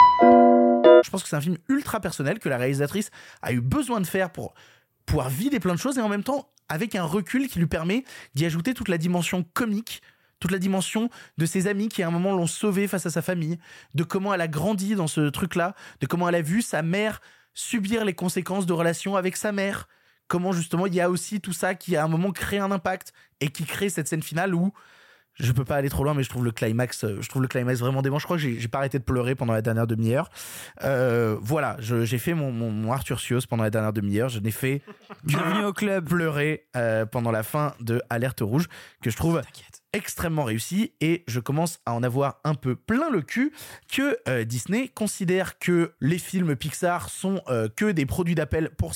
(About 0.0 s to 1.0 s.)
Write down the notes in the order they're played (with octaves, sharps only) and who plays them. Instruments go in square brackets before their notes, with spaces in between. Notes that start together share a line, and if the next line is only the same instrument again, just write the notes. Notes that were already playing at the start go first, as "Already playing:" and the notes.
Already playing: [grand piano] B5
[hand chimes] B3 F4 B4 D5 F5
F4 B4 D#5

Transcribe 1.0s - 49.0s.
Je pense que c'est un film ultra personnel que la réalisatrice a eu besoin de faire pour pouvoir vider plein de choses et en même temps avec un recul qui lui permet d'y ajouter toute la dimension comique toute la dimension de ses amis qui à un moment l'ont sauvée face à sa famille, de comment elle a grandi dans ce truc-là, de comment elle a vu sa mère subir les conséquences de relations avec sa mère, comment justement il y a aussi tout ça qui à un moment crée un impact et qui crée cette scène finale où je peux pas aller trop loin mais je trouve le climax euh, je trouve le climax vraiment dément. Je crois que j'ai pas arrêté de pleurer pendant la dernière demi-heure. Euh, voilà j'ai fait mon, mon, mon Arthur Sios pendant la dernière demi-heure. Je n'ai fait Bienvenue au club. pleurer euh, pendant la fin de Alerte Rouge que je trouve extrêmement réussi et je commence à en avoir un peu plein le cul que euh, Disney considère que les films Pixar sont euh, que des produits d'appel pour